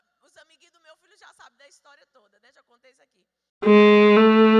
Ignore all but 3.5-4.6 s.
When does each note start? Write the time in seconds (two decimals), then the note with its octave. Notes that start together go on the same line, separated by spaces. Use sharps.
3.65 G#3
4.17 A3